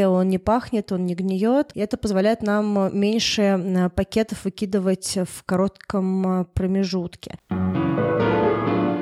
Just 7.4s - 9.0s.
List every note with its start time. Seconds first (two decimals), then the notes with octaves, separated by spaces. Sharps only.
7.51 F#2
7.75 C#3 E3
7.97 A2 B4
8.09 B4
8.20 F#3 B3 D4 F4 A#4
8.32 A4
8.43 A2 G#4
8.66 F#3 B3 D4 F4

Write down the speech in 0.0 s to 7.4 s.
Он не пахнет, он не гниет. И это позволяет нам меньше пакетов выкидывать в коротком промежутке.